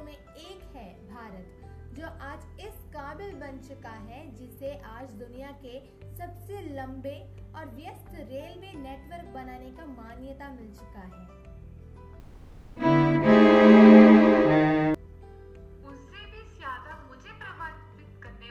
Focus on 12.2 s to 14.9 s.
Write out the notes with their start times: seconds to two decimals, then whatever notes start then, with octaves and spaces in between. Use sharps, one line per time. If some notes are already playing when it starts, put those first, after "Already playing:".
12.81 D3 B3 E4
13.23 A3 D#4 E4 G4 G#4 C5
14.48 D#3